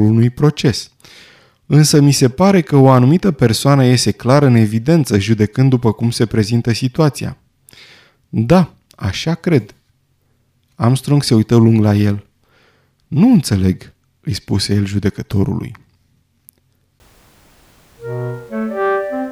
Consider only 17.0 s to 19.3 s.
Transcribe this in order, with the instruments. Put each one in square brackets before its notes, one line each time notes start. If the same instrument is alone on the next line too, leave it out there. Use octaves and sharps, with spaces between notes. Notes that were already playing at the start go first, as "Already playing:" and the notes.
[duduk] B2 [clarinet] A#4
[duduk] A3 [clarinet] C#5
[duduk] G4 [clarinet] D5
[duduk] C4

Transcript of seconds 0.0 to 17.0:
unui proces. Însă mi se pare că o anumită persoană iese clar în evidență judecând după cum se prezintă situația. Da, așa cred. Armstrong se uită lung la el. Nu înțeleg, îi spuse el judecătorului.